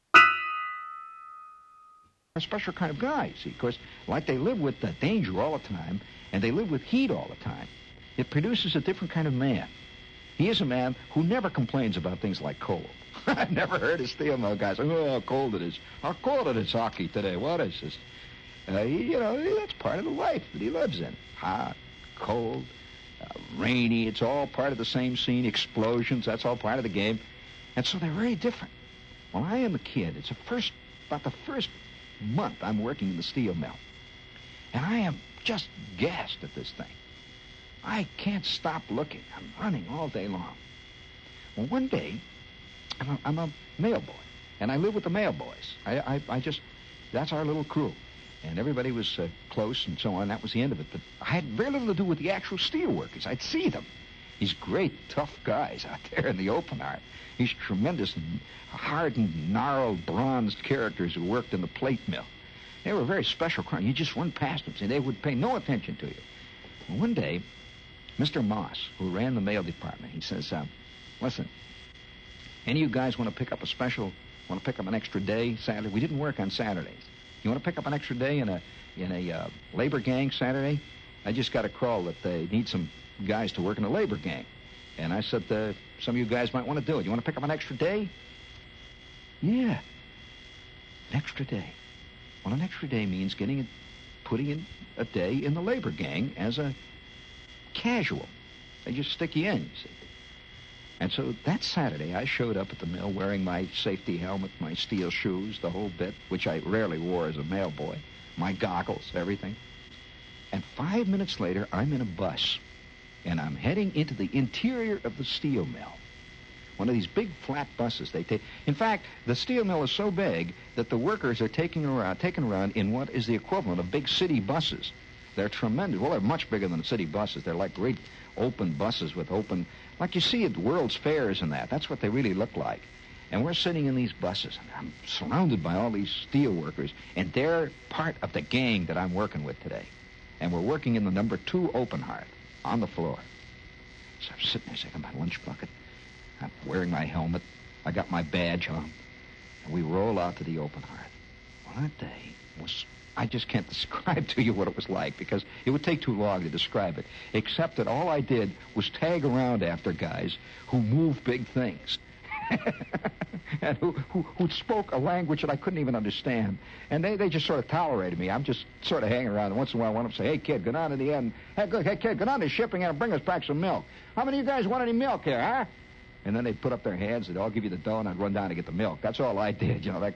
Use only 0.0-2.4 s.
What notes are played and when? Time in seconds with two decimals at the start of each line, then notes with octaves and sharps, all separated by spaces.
0.14 D#6 E6 F#6 B6 D#7 F7